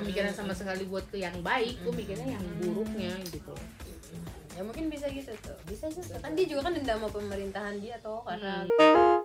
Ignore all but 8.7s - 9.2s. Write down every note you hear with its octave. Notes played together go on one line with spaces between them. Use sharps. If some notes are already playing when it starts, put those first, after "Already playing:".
Already playing: A#4
D#4
F4 G#4